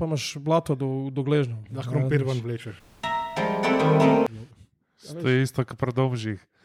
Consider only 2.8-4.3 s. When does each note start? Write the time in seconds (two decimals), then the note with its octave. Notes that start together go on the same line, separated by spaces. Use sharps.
3.03 E5 A#5
3.36 F3 G3 G#3
3.63 A3 C4 E4 A4 D5 F#5
3.79 D#3 G3
4.00 A3 A#3 C4 C#4 D#4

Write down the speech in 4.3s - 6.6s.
No. To je isto, kot pri domžih.